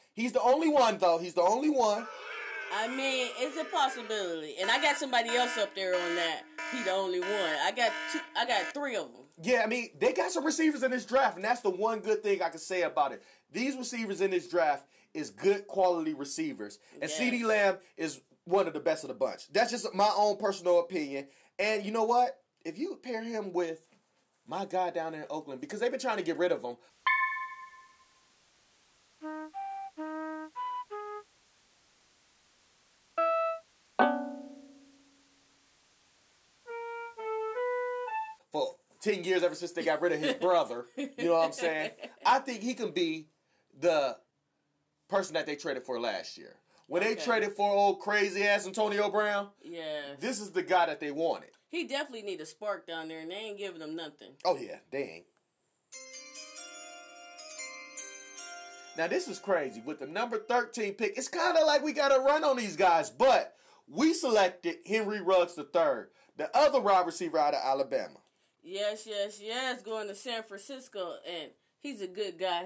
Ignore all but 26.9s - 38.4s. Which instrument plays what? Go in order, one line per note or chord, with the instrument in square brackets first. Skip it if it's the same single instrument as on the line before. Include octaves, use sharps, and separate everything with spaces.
[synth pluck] C6 A6 C#7
[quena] D#4
G5
D#4
B5
G#4
[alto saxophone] E5
[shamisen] B3 C#4 D4
[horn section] A#4
A4
B4
A5